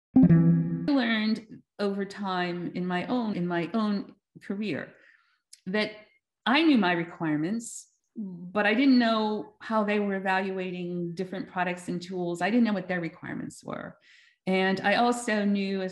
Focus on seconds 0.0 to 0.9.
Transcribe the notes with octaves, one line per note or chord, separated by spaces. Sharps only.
C4
F3
E3